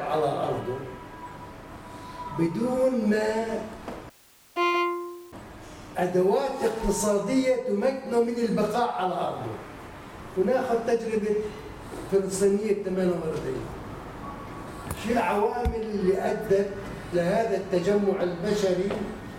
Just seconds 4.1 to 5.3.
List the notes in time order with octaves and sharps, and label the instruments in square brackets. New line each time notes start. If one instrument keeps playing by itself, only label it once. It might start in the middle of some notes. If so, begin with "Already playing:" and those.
[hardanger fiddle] F4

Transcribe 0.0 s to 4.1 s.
على أرضه بدون ما